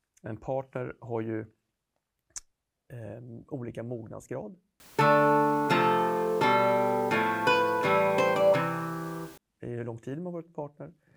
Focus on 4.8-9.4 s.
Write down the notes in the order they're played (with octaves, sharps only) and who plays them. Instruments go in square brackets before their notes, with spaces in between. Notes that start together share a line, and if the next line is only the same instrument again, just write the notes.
[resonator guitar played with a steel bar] D3 A3 A4
C3 F3 A3 A4
B2 G3 A4
A2 F3 A3
B4
A2 E3 G3
C5
D5
C3 E3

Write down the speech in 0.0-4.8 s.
en partner har ju eh, olika mognadsgrad